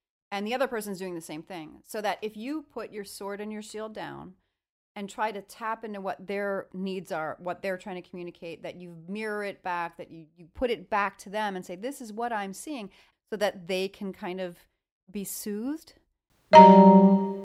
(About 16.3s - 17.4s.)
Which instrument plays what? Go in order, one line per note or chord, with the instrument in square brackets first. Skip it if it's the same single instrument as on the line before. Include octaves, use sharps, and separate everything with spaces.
[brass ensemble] F#3 G3 [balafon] D#5 A#5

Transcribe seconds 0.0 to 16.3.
and the other person's doing the same thing. So that if you put your sword and your shield down and try to tap into what their needs are, what they're trying to communicate, that you mirror it back, that you you put it back to them and say, "This is what I'm seeing," so that they can kind of be soothed